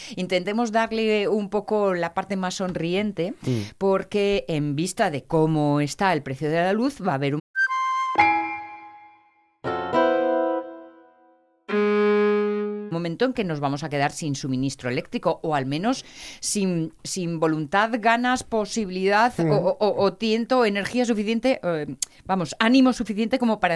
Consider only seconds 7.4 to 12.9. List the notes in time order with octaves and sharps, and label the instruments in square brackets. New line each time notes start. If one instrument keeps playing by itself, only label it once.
[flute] G6
C6
[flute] E4 [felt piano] G#5 C7 D7
[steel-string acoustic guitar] F2 C#4 F4 F#4 A4
B3 E4 C5
[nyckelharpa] G#3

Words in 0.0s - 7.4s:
intentemos darle un poco la parte más sonriente, porque en vista de cómo está el precio de la luz, va a haber un